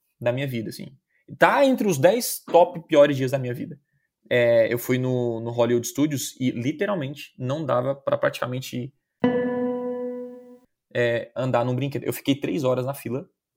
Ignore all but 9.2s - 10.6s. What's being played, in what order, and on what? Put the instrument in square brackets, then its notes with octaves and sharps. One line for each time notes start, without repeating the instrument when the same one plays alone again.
[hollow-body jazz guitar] B3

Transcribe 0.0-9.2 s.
da minha vida, assim. Tá entre os 10 top piores dias da minha vida é, eu fui no, no Hollywood Studios e literalmente não dava para praticamente